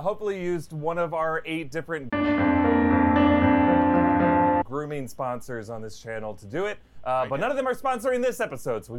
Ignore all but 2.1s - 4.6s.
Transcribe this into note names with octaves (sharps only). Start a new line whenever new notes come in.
D4
F2
A#3
F2
D4
F2
F3
F3
F3